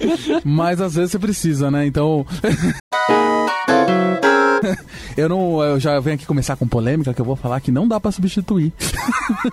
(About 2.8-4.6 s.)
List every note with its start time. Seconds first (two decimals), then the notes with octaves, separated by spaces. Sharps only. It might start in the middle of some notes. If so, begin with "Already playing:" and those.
2.93 D#5 F#5 B5
3.09 A#3 D#4 G#4
3.47 F#4 D5 A#5 C#6
3.68 C#3 E3 C4 F4 G#4 A4 F#5
3.88 F#3 C5 E5
4.23 C4 C#4 G#4 A#4 C5 B5 E6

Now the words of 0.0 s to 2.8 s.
Mas às vezes você precisa, né? Então,